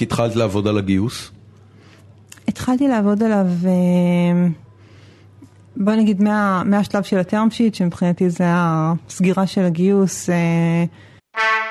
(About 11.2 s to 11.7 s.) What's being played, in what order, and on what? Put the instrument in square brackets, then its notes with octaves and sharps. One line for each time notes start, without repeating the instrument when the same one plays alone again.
[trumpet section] A3